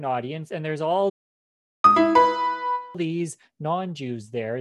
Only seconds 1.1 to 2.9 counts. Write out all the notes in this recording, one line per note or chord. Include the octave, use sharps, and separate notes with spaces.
D#6
E4
B4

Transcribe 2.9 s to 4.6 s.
these non-Jews there,